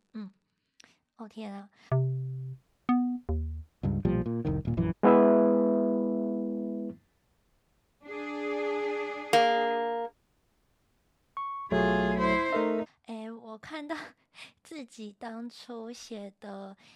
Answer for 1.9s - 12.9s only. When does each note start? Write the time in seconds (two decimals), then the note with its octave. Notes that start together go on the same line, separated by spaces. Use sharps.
1.92 C3
2.89 B3
3.29 D#2
3.83 C#2 G2
4.05 B1 A#2 F3 G3
4.26 A#2
4.45 F1 C2 D#3
4.65 D#1 A#2
4.77 A#1 F#2 E3
5.03 G#3 B3 E4 B4 E5
8.05 D4 G#4
9.33 A#3
11.37 C#6
11.72 B1 F#3 A3 F4 G#4
12.18 E4 C5
12.53 A3 D#4 A#4 E5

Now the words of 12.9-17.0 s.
诶，我看到自己当初写的